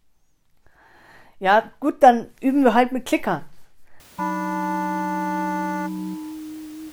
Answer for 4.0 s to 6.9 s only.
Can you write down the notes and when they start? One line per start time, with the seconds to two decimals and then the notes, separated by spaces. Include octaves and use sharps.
4.19 F#3 D4 D#4 A5 B5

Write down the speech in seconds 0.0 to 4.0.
Ja, gut, dann üben wir halt mit Klickern.